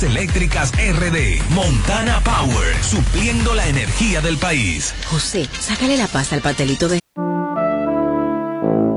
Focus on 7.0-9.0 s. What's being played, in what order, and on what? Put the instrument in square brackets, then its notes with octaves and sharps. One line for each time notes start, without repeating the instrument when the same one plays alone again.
[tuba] F3 [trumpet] D4
[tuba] D2 [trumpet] E5
[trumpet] E4
[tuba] A1